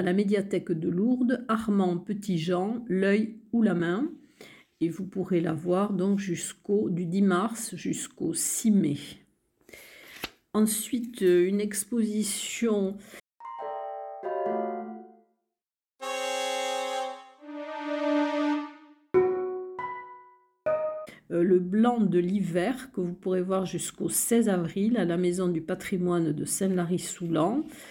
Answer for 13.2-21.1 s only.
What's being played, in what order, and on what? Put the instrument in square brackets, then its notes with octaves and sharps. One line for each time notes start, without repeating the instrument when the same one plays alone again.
[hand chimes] A#5 C6
A4 D5 E5 G5
F#4 G4 C#5 D#5 F5 B5
A3 F4 F#4 A4 F5 F#5
[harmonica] C4 G#4 C#5
[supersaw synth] D4 D#4
[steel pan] F#4
B5
D#5